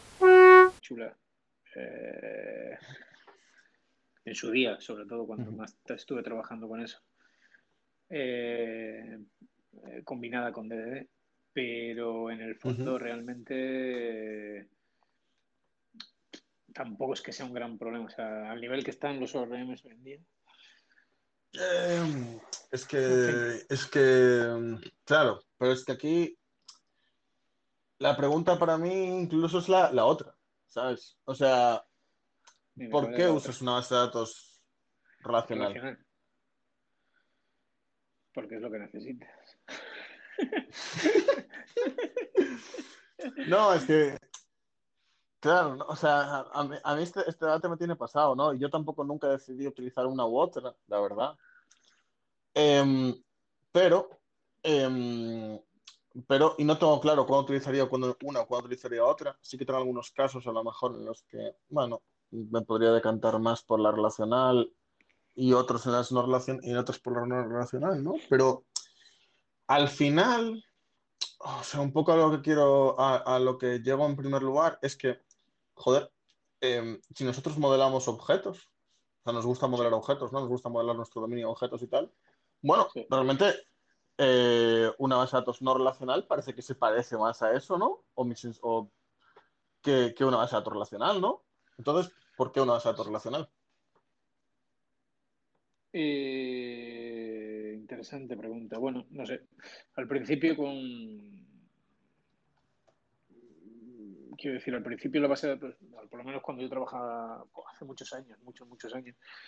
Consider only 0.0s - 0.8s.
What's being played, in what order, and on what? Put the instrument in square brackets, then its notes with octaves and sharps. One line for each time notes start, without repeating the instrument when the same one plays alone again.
[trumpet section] F#4